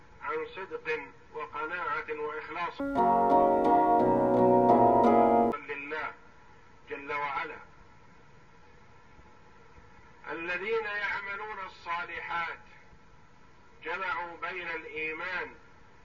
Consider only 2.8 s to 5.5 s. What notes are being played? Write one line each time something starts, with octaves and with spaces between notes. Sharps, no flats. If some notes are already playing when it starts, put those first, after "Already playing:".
Already playing: C#4
C#3 F#3 A#3
D#3 A#3 C#4
D#3 A#3 C#4
B2 F#3 A#3
B2 F#3 A#3
A#2 A#3 E4 G#4
A#2 A#3 E4 G#4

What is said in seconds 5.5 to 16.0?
لله جل وعلا. الذين يعملون الصالحات جمعوا بين الإيمان